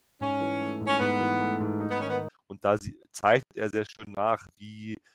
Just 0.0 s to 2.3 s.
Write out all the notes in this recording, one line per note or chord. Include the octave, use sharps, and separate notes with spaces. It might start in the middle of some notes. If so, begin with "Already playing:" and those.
G#2 C#4
E3
A3
G#2
C#4
G#2 B3
E3
A3
G#2
D#4
B3
D#3 C#4
B3